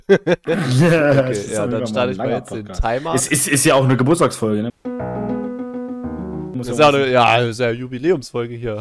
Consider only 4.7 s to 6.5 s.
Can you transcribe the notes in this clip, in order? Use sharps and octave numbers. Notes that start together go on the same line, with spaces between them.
B3
B1
G#3
B3
B3
B3
B3
B3
D#2
F#3
D#3